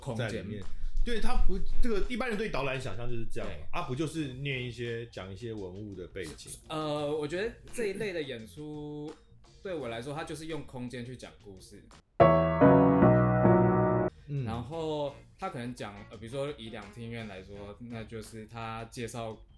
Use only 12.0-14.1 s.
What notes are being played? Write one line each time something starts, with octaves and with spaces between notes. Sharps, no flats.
E2 C#5 E5
C#3 F#3 B4 D#5
B1
A#2 F#3